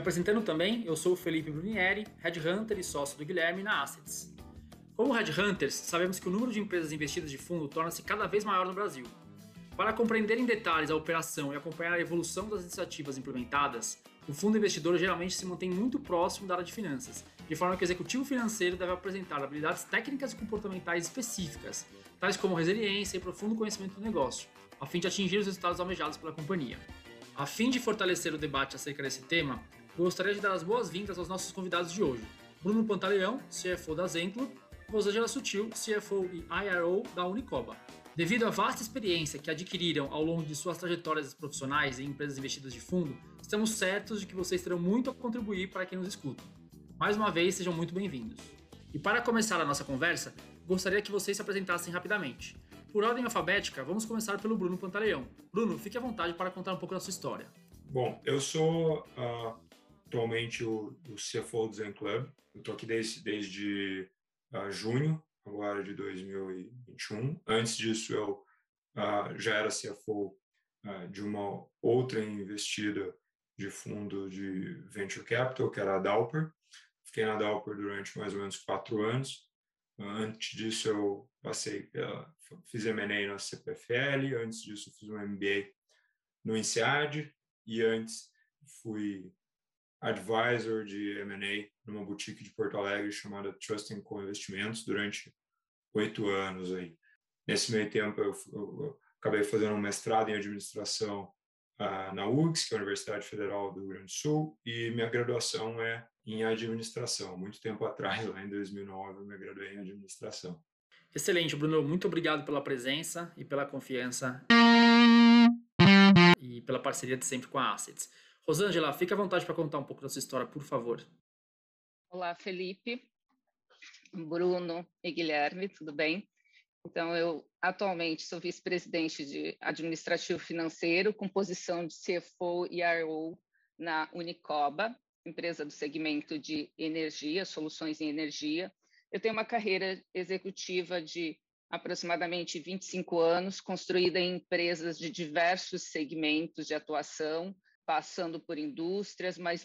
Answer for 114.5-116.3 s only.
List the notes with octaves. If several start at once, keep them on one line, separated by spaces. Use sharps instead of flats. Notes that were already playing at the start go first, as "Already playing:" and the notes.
Already playing: A#3
F3
G3
F3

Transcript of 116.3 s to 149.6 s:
e pela parceria de sempre com a Assets. Rosângela, fique à vontade para contar um pouco da sua história, por favor. Olá, Felipe, Bruno e Guilherme, tudo bem? Então, eu atualmente sou vice-presidente de administrativo financeiro, com posição de CFO e RO na Unicoba, empresa do segmento de energia, soluções em energia. Eu tenho uma carreira executiva de aproximadamente 25 anos, construída em empresas de diversos segmentos de atuação, passando por indústrias, mas